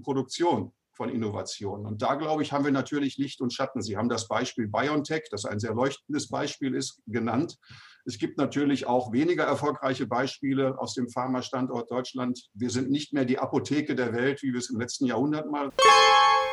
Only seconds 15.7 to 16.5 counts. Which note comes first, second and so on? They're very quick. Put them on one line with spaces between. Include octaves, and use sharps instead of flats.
C5 C#6 A4 G#5 C6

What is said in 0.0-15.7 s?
Produktion von Innovationen. Und da, glaube ich, haben wir natürlich Licht und Schatten. Sie haben das Beispiel BioNTech, das ein sehr leuchtendes Beispiel ist, genannt. Es gibt natürlich auch weniger erfolgreiche Beispiele aus dem Pharma-Standort Deutschland. Wir sind nicht mehr die Apotheke der Welt, wie wir es im letzten Jahrhundert mal